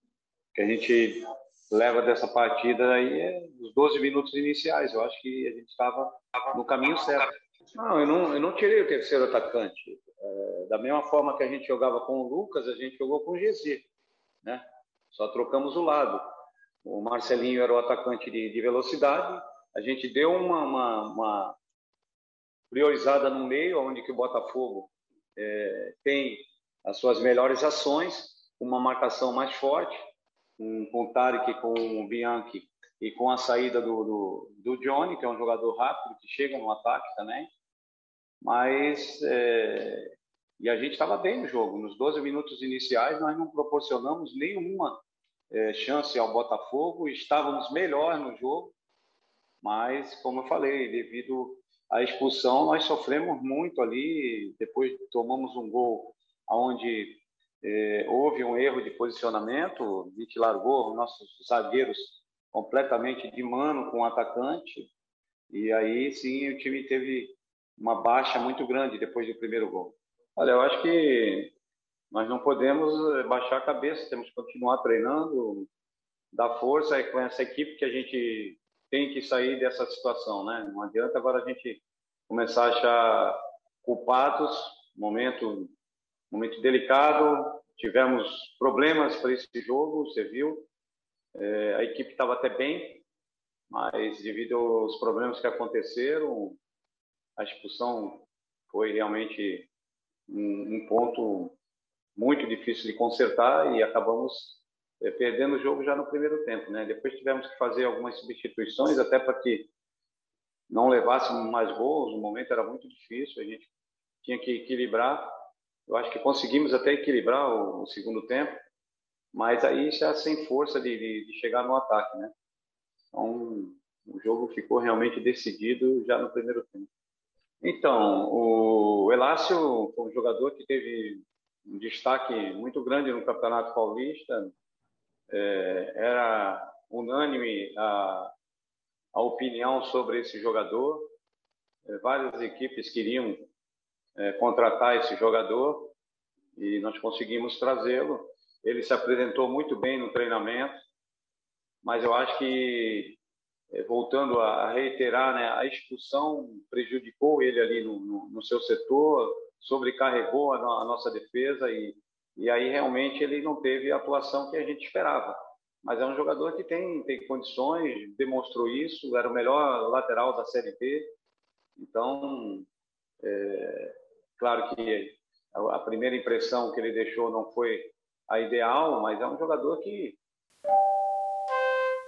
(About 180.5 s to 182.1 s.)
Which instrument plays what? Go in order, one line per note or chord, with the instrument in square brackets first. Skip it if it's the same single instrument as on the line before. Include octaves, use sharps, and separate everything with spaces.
[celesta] D5 G5
[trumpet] C5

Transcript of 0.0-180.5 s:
que a gente leva dessa partida aí é os 12 minutos iniciais. Eu acho que a gente estava no caminho certo. Não, eu não, eu não tirei o terceiro atacante. É, da mesma forma que a gente jogava com o Lucas, a gente jogou com o GC, né? Só trocamos o lado. O Marcelinho era o atacante de, de velocidade. A gente deu uma, uma, uma, priorizada no meio, onde que o Botafogo é, tem as suas melhores ações, uma marcação mais forte, com, com com o Bianchi e com a saída do, do, do, Johnny, que é um jogador rápido, que chega no ataque também. Mas, é, e a gente estava bem no jogo. Nos 12 minutos iniciais, nós não proporcionamos nenhuma é, chance ao Botafogo, estávamos melhor no jogo, mas, como eu falei, devido à expulsão, nós sofremos muito ali. Depois tomamos um gol onde é, houve um erro de posicionamento, gente largou nossos zagueiros completamente de mano com o atacante, e aí sim o time teve uma baixa muito grande depois do primeiro gol. Olha, eu acho que nós não podemos é, baixar a cabeça, temos que continuar treinando, dar força com essa equipe que a gente tem que sair dessa situação, né? Não adianta agora a gente começar a achar culpados, momento momento delicado, tivemos problemas para esse jogo, você viu. É, a equipe estava até bem, mas devido aos problemas que aconteceram, a expulsão foi realmente um, um ponto muito difícil de consertar e acabamos é, perdendo o jogo já no primeiro tempo, né? Depois tivemos que fazer algumas substituições até para que não levássemos mais gols. O momento era muito difícil, a gente tinha que equilibrar eu acho que conseguimos até equilibrar o, o segundo tempo, mas aí já sem força de, de, de, chegar no ataque, né? Então, o jogo ficou realmente decidido já no primeiro tempo. Então, o Elácio foi um jogador que teve um destaque muito grande no Campeonato Paulista. É, era unânime a, a opinião sobre esse jogador. É, várias equipes queriam é, contratar esse jogador e nós conseguimos trazê-lo. Ele se apresentou muito bem no treinamento, mas eu acho que, é, voltando a reiterar, né, a expulsão prejudicou ele ali no, no, no seu setor, sobrecarregou a, a nossa defesa e, e aí realmente ele não teve a atuação que a gente esperava. Mas é um jogador que tem, tem condições, demonstrou isso, era o melhor lateral da Série B. Então, é, Claro que a primeira impressão que ele deixou não foi a ideal, mas é um jogador que,